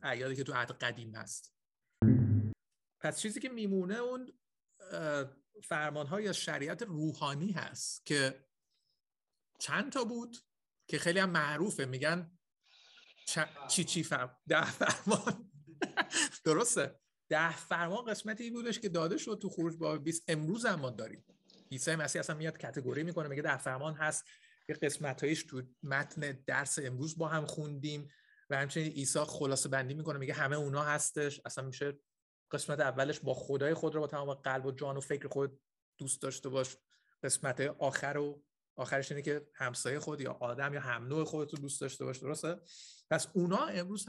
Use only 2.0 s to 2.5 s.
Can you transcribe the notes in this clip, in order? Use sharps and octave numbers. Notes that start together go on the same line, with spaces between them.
A2
C3
B2
G#2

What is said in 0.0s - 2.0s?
اعیادی که تو عهد قدیم هست.